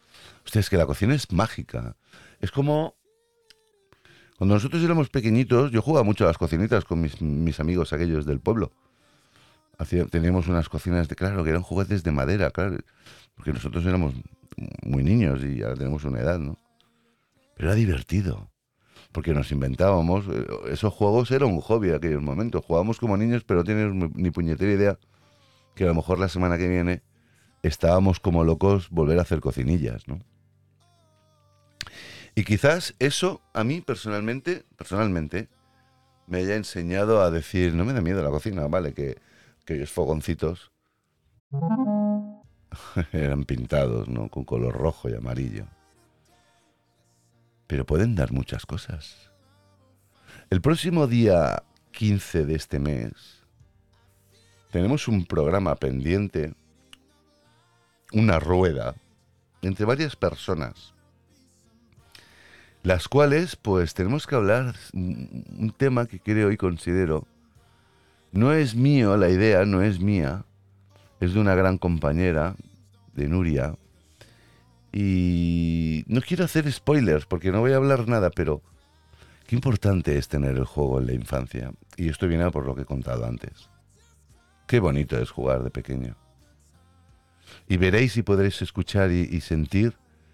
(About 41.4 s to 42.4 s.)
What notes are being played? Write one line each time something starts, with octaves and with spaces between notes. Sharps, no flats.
C#3
E3
A3
C4
G#3